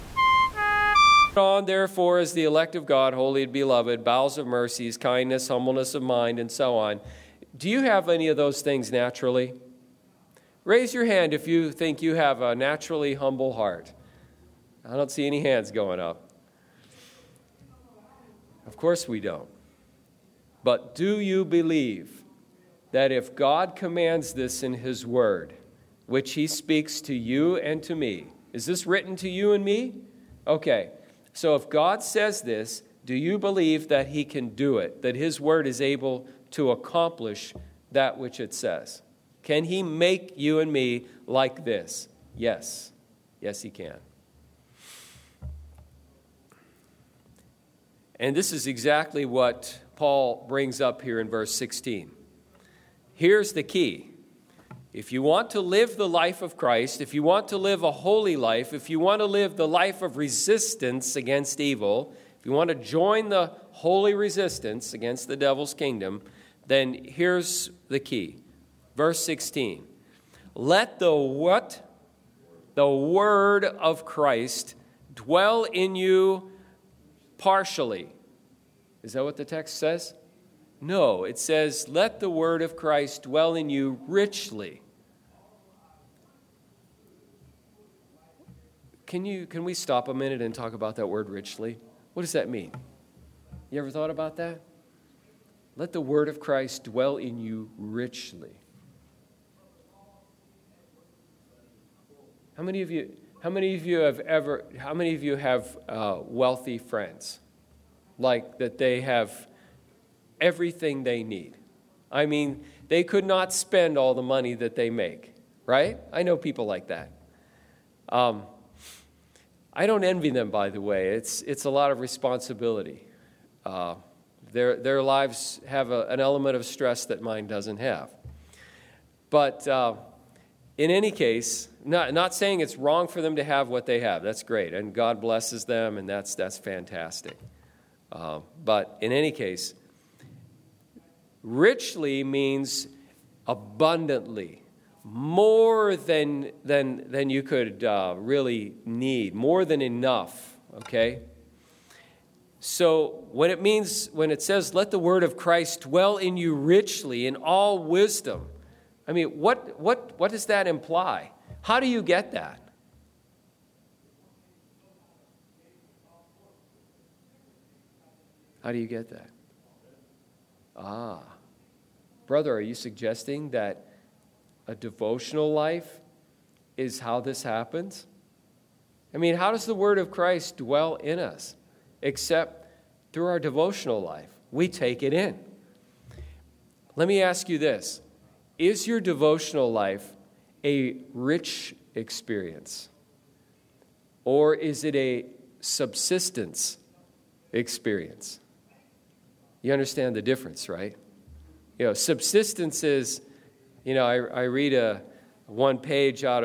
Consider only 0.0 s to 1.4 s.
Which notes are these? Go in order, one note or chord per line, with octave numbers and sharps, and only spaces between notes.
C6
G#4
D6